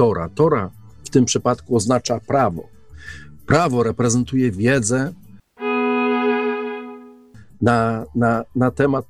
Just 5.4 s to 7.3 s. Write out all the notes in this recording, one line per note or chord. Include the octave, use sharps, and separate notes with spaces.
B3 G#4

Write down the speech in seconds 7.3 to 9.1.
na, na, na temat